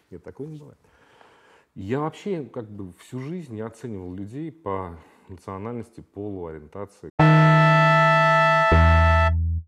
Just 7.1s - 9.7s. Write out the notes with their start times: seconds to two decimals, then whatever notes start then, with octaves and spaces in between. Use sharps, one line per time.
7.19 D#3 E5 A5
8.72 E2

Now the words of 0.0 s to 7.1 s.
Нет, такого не бывает. Я вообще как бы всю жизнь не оценивал людей по национальности, полу, ориентации.